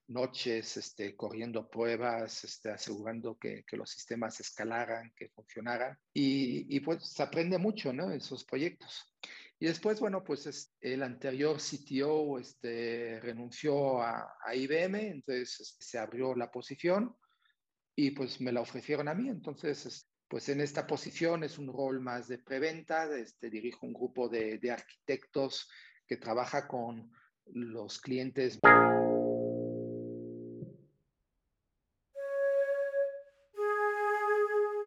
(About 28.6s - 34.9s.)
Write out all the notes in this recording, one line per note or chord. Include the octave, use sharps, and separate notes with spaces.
A#1 G#4 A#4
C#5
G#4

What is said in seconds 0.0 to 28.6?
noches este, corriendo pruebas, este, asegurando que, que, los sistemas escalaran, que funcionaran. Y, y, pues se aprende mucho ¿no? en esos proyectos. Y después, bueno, pues es, el anterior CTO este, renunció a, a IBM, entonces este, se abrió la posición y pues me la ofrecieron a mí. Entonces, pues en esta posición es un rol más de preventa, este, dirijo un grupo de, de arquitectos que trabaja con los clientes